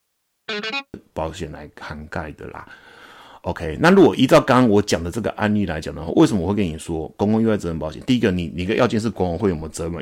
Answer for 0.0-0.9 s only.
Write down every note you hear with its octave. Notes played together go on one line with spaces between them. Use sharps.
A3
G#3
A3
C#4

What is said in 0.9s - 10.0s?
保险来涵盖的啦。OK，那如果依照刚刚我讲的这个案例来讲的话，为什么我会跟你说公共意外责任保险？第一个，你你个要件是管委会有没有责任？